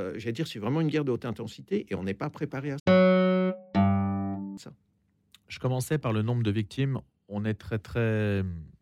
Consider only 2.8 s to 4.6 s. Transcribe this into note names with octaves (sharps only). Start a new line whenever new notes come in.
F#3
G2